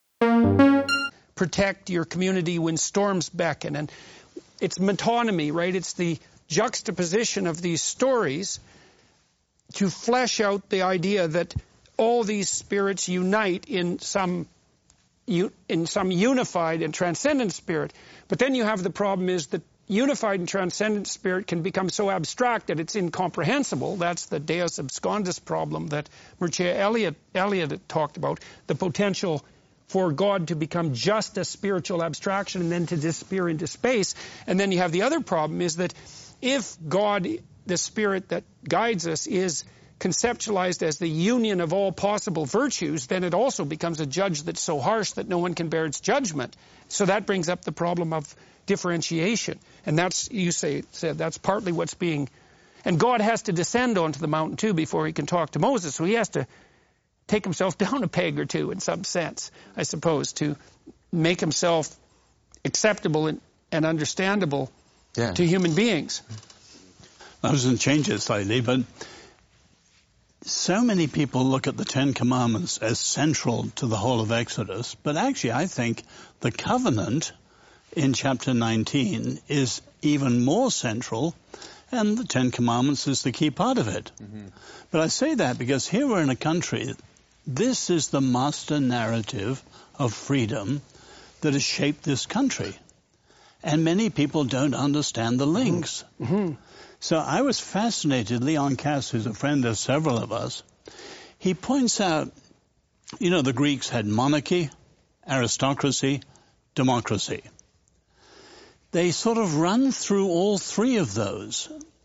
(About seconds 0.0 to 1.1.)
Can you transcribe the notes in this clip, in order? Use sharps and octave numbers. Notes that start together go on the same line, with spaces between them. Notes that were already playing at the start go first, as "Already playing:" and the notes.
A#3
G2
C#4
F6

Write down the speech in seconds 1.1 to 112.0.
protect your community when storms beckon, and it's metonymy, right? It's the juxtaposition of these stories to flesh out the idea that all these spirits unite in some in some unified and transcendent spirit. But then you have the problem is that unified and transcendent spirit can become so abstract that it's incomprehensible. That's the Deus absconditus problem that Mircea Eliade, Eliade talked about, the potential for God to become just a spiritual abstraction and then to disappear into space. And then you have the other problem is that if God, the spirit that guides us, is conceptualized as the union of all possible virtues, then it also becomes a judge that's so harsh that no one can bear its judgment. So that brings up the problem of differentiation. And that's, you say, said, that's partly what's being, and God has to descend onto the mountain too before he can talk to Moses. So he has to take himself down a peg or two in some sense, I suppose, to make himself acceptable and, and understandable Yeah. to human beings. I was going to change it slightly, but so many people look at the Ten Commandments as central to the whole of Exodus, but actually I think the covenant in chapter 19 is even more central, and the Ten Commandments is the key part of it. Mm-hmm. But I say that because here we're in a country, this is the master narrative of freedom that has shaped this country. And many people don't understand the links. Mm-hmm. Mm-hmm. So I was fascinated. Leon Kass, who's a friend of several of us, he points out, you know, the Greeks had monarchy, aristocracy, democracy. They sort of run through all three of those.